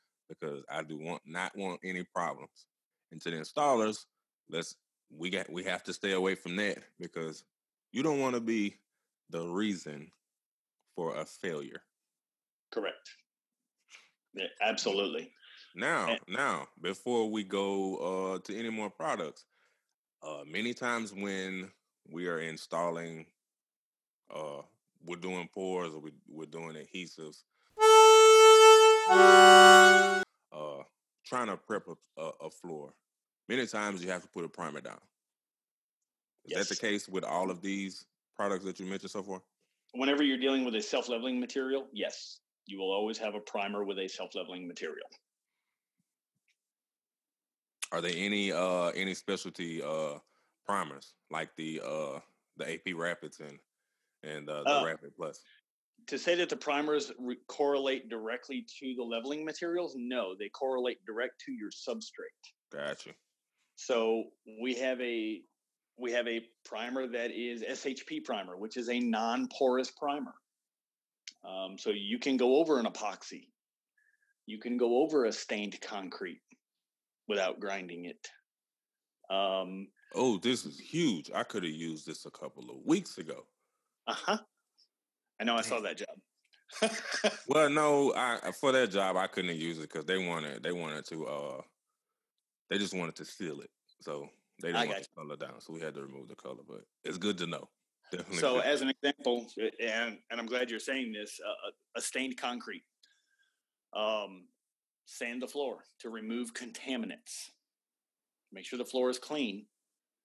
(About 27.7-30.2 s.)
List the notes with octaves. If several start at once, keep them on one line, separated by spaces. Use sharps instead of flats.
A4
G3 F#4 F#5